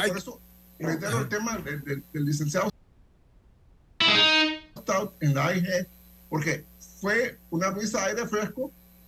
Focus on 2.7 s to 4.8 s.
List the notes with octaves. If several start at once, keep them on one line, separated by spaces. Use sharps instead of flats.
E4
G#3
D#4